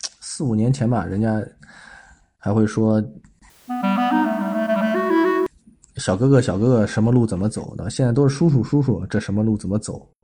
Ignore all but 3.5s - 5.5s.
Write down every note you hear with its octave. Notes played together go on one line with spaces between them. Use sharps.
B3
G3
B3
D#4
A3
G3
A3
A3
G3
A3
F#4
E4
F#4